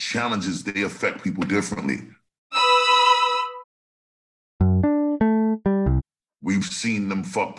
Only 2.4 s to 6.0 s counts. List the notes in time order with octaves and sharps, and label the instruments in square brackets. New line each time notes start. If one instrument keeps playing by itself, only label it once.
[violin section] B4 B5 D#6 E6
[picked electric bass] F#2
D4
A3
G3
C2